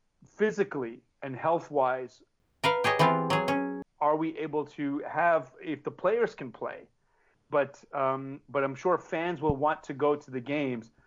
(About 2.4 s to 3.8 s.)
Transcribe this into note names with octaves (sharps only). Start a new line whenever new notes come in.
A#4 B4 F5
G4 G#4 C#5 D#5
E3 B3 C4 F4
F#3 G#4
C#4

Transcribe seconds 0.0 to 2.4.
physically and health wise